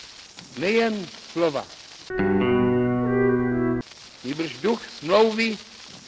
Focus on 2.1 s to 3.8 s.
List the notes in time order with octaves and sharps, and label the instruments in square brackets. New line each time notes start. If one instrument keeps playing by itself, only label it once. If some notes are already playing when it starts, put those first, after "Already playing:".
Already playing: [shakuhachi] F#4
[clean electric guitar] G2
B2
[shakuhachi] A#4
G4
F#4
E4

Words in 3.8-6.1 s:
nýbrž duch smlouvy